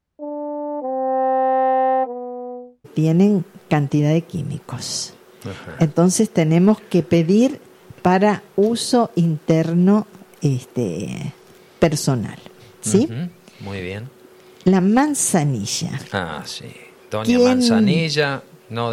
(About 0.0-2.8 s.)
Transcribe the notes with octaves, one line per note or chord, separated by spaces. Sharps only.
D4
C4
B3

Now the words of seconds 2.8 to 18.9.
tienen cantidad de químicos. Entonces tenemos que pedir para uso interno este, personal. ¿Sí? Muy bien. La manzanilla. Ah, sí. Doña Manzanilla no